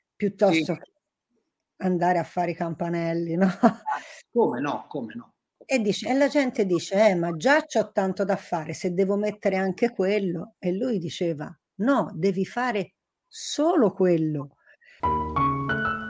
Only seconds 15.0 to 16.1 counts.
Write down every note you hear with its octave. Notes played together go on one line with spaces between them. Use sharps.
D#2 B5
C#3 C#6
A3 F#6
E6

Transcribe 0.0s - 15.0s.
piuttosto sì. che andare a fare i campanelli, no? Come no, come no. E, dice, e la gente dice, eh, ma già ho tanto da fare, se devo mettere anche quello. E lui diceva, no, devi fare solo quello.